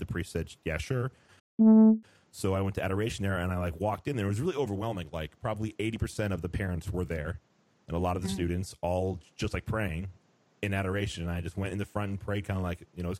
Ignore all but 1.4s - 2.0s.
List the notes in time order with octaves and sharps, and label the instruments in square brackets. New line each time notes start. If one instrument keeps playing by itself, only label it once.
[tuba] A3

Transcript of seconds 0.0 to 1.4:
The priest said, "Yeah, sure."